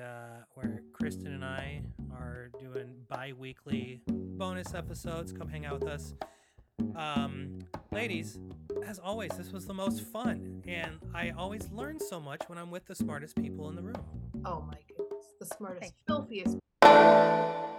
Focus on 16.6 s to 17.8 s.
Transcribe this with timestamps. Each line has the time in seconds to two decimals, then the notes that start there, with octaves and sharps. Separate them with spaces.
16.82 E3 A3 D4